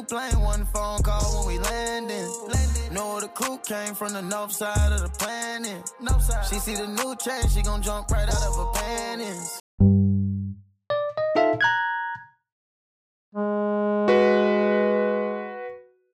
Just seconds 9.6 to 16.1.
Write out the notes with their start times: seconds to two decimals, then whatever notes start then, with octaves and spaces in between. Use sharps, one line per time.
9.80 G2
10.90 D5
11.17 D#5
11.35 D#4 F4 A4 E5 F5
11.61 A#5 F#6 G#6
13.35 G#3
14.08 F#4 B4